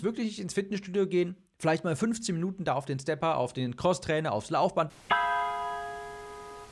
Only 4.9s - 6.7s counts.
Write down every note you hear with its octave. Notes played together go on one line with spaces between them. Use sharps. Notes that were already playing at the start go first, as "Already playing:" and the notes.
G#4 F5 B5 E6 G6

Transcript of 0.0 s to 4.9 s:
wirklich ins Fitnessstudio gehen, vielleicht mal 15 Minuten da auf den Stepper, auf den Crosstrainer, aufs Laufband,